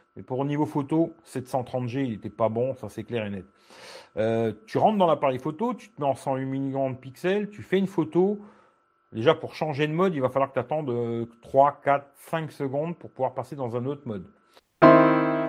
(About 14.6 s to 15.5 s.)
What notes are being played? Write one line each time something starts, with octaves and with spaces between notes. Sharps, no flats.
D#3 C4 E4 E5 C6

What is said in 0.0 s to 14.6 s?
Mais pour au niveau photo, 730G, il n'était pas bon, ça c'est clair et net. Euh, tu rentres dans l'appareil photo, tu te mets en 108 millions de pixels, tu fais une photo. Déjà, pour changer de mode, il va falloir que tu attendes 3, 4, 5 secondes pour pouvoir passer dans un autre mode.